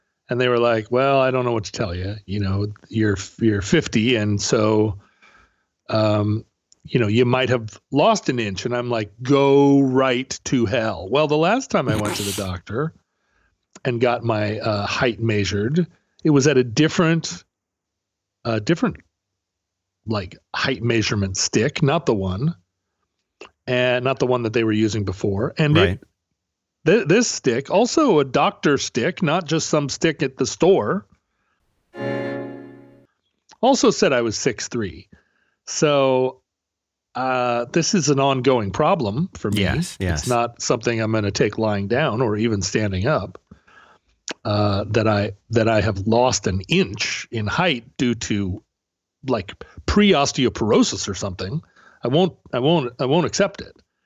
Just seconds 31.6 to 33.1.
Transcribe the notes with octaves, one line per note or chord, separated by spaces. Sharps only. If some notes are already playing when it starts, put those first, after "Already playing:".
B2 G#3 C#4 F4